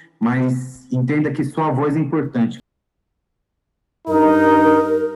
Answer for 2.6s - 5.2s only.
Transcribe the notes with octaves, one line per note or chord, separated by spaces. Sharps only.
G2 D#4 A#4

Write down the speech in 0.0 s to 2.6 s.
mas entenda que sua voz é importante.